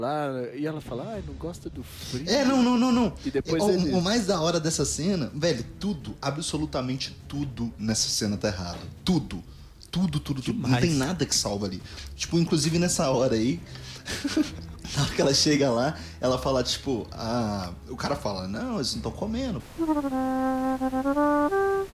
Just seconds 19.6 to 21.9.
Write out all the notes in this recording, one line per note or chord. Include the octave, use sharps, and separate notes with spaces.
E4
D#4
D4
C#4
C4
C4
C4
C#4
D4
G4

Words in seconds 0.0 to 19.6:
lá, e ela fala, ai, não gosta do frio. É, não, não, não, não. E depois o, ele... o mais da hora dessa cena, velho, tudo, absolutamente tudo nessa cena tá errado. Tudo. Tudo, tudo, tudo. Não Demais. tem nada que salva ali. Tipo, inclusive nessa hora aí. Na hora que ela chega lá, ela fala, tipo, ah, o cara fala, não, eles não estão comendo,